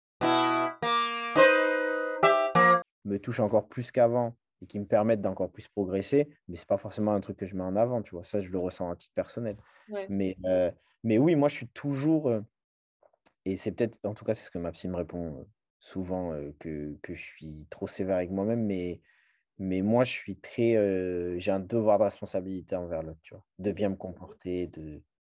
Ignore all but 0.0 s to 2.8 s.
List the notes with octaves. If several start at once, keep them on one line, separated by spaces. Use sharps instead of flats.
B2 E4
A#3
D#4 B4 C5
G4 E5
F3 A#3